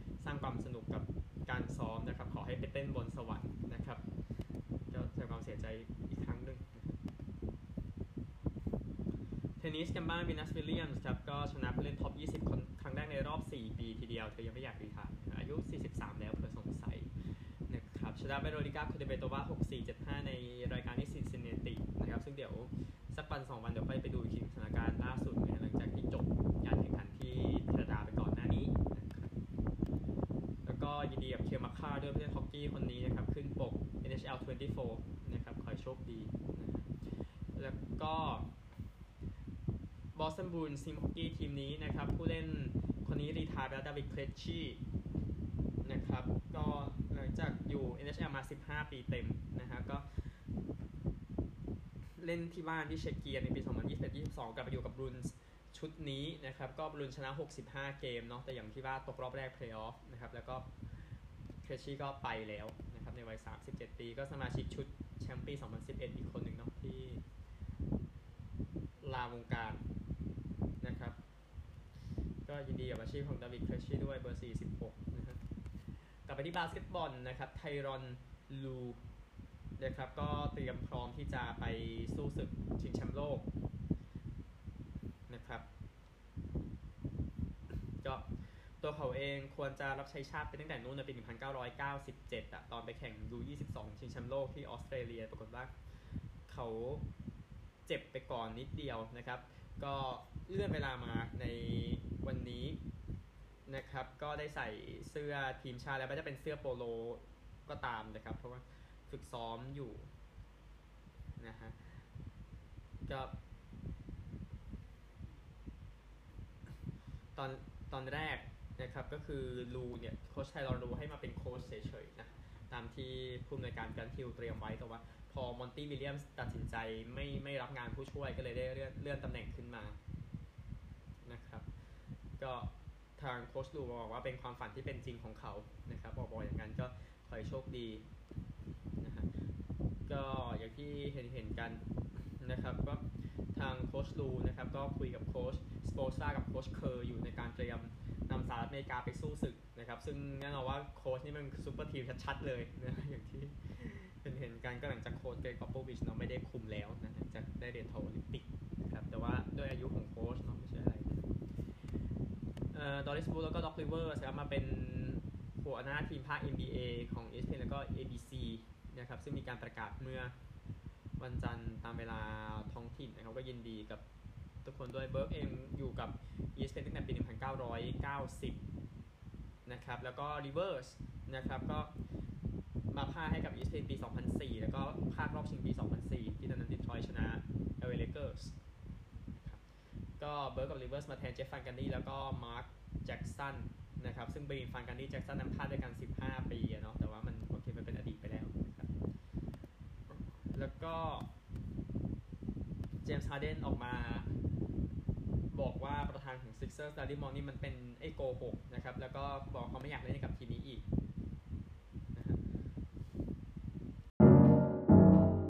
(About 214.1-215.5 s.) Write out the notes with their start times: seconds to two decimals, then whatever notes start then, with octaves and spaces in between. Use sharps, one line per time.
214.20 F2 C#3 F#3 A#3 D4
214.88 F#1 F#2 D#3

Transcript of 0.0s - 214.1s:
สร้างความสนุกกับการซ้อมนะครับ ขอให้ไปเต้นบนสวรรค์นะครับก็แสดงความเสียใจอีกครั้งหนึ่ง เทนนิสกันบ้างวินัสวิลเลียมส์ครับก็ชนะผู้เล่น top 20 คนครั้งแรกในรอบ 4 ปีทีเดียว เธอยังไม่อยาก retire อายุ 43 แล้วเผื่อสงสัย นะครับชนะเวโรนิก้าคูเดอร์เมโตวา 6475 ใน รายการที่ซินซินแนตินะครับ ซึ่งเดี๋ยวสักวันสองวันเดี๋ยวค่อยไปดูอีกทีสถานการณ์ล่าสุดนะหลังจากที่จบการแข่งขันที่แคนาดาไปก่อนหน้านี้นะครับแล้วก็ยินดีกับเคียร์มาค่าด้วยผู้เล่นฮอกกี้คนนี้นะครับ ขึ้นปก NHL 24 นะครับ ขอให้โชคดี นะครับแล้วก็บอสตันบรูอินส์ทีมฮอกกี้ทีมนี้นะครับ ผู้เล่น คนนี้ retire ไปแล้วดาวิดเครชี่ นะครับก็ หลังจากอยู่ NHL มา 15 ปีเต็ม นะฮะก็เล่นที่บ้านที่เช็กเกียในปี 2021-22 กลับไปอยู่กับบรูอินส์ ชุดนี้นะครับ ก็บรูอินส์ชนะ 65 เกมเนาะแต่อย่างที่ว่าตกรอบแรกเพลย์ออฟนะครับแล้วก็ เครชี่ก็ไปแล้วนะครับในวัย 37 ปี ก็สมาชิกชุด แชมป์ปี 2011 อีกคนหนึ่งเนาะที่ ลาวงการนะครับก็ยินดีกับอาชีพของดาวิดเครชี่ด้วยเบอร์ 46 นะครับ กลับไปที่บาสเกตบอลนะครับไทรอนลูนะครับ ก็เตรียมพร้อมที่จะไปสู้ศึกชิงแชมป์โลกนะครับก็ตัวเขาเองควรจะรับใช้ชาติไปตั้งแต่นู้นในปี 1997อะตอนไปแข่งยู 22 ชิงแชมป์โลกที่ออสเตรเลีย ปรากฏว่า เขาเจ็บไปก่อนนิดเดียวนะครับก็เลื่อนเวลามาในวันนี้นะครับ ก็ได้ใส่เสื้อทีมชาติแล้วก็จะเป็นเสื้อโปโลก็ตามนะครับ เพราะว่าฝึกซ้อมอยู่นะฮะก็ตอนตอนแรกนะครับก็คือลูเนี่ยโค้ชไทยรอนรูให้มาเป็นโค้ชเฉยๆนะตามที่ผู้อำนวยการการทิวเตรียมไว้แต่ว่าพอมอนตี้วิลเลียมตัดสินใจไม่ไม่รับงานผู้ช่วยก็เลยได้เลื่อนเลื่อนตำแหน่งขึ้นมานะครับก็ทางโค้ชลูบอกว่าเป็นความฝันที่เป็นจริงของเขานะครับบอกบอกอย่างนั้นก็ขอให้โชคดีก็อย่างที่เห็นเห็นกันนะครับก็ทางโค้ชลูนะครับก็คุยกับโค้ชสโปซ่ากับโค้ชเคอร์อยู่ในการเตรียม นำสหรัฐอเมริกาไปสู้ศึกนะครับ ซึ่งแน่นอนว่าโค้ชนี่มัน super team ชัดๆเลยนะอย่างที่ เห็นเห็นกันก็หลังจากโค้ชเกรกปอปโปวิชเนาะไม่ได้คุมแล้วนะจะได้เหรียญทองโอลิมปิกนะครับแต่ว่าด้วยอายุของโค้ชเนาะไม่ใช่อะไรเอ่อดอริสเบิร์กแล้วก็ด็อกริเวอร์สนะครับมาเป็น หัวหน้าทีมภาค NBA ของ ESPN แล้วก็ ABC นะครับซึ่งมีการประกาศเมื่อวันจันทร์ตามเวลาท้องถิ่นนะครับก็ยินดีกับทุกคนด้วยเบิร์กเองอยู่กับ ESPN ตั้งแต่ปี 1990 นะครับ แล้วก็ Rivers นะครับก็ มาพากย์ให้กับ ESPN ปี 2004 แล้วก็ พากย์รอบชิงปี 2004 ที่ตอนนั้นดีทรอยต์ชนะ LA Lakers ก็เบิร์กกับ Rivers มาแทนเจฟฟ์แวนกันดี้แล้วก็มาร์ค แจ็กสัน นะครับ ซึ่งบีฟันกันนี่แจ็กสันนั้นพากย์ด้วยกัน 15 ปีเนาะแต่ว่ามันโอเคมันเป็นอดีตไปแล้วนะครับ แล้วก็เจมส์ฮาร์เดนออกมา บอกว่าประธานของ Sixers ดาริลมอรี่มันเป็นไอ้โกหกนะครับ แล้วก็ บอกเขาไม่อยากเล่นกับทีมนี้อีกนะฮะ